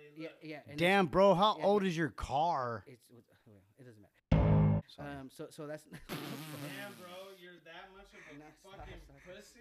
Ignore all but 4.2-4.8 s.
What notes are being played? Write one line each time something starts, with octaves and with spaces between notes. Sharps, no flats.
G#1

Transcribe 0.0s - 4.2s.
yeah, yeah. and Damn, bro. How yeah, old yeah. is your car? It's, it's well, it doesn't matter.